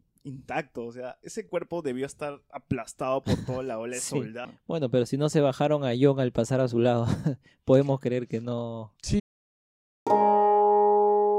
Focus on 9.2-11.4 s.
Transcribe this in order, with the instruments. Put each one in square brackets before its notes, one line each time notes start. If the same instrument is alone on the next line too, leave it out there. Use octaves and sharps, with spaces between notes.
[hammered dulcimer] G#3 A#4